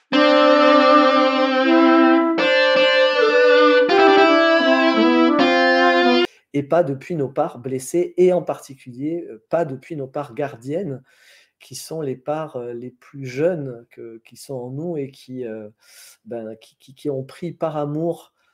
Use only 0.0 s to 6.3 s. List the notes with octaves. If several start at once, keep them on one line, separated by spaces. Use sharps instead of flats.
C4 D4
E4
D4 C5
D4
B4
A4
B4
F4 G4
E4
D4
E4
D4
B3
C4
A3
B3
D4
C4 F4
B3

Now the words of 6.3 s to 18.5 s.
et pas depuis nos parts blessées, et en particulier euh, pas depuis nos parts gardiennes, qui sont les parts euh, les plus jeunes qui sont en nous et euh, ben, qui, qui, ont pris par amour